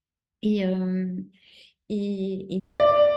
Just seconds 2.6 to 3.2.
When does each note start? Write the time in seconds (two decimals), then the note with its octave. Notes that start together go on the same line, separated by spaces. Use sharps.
2.80 D5